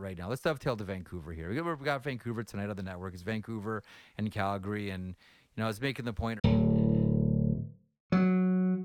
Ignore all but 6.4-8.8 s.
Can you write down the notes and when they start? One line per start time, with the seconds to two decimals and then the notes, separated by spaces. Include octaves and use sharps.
6.44 D1
8.12 F#3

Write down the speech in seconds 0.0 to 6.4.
right now? Let's dovetail to Vancouver here. We've got Vancouver tonight on the network. It's Vancouver and Calgary, and you know I was making the point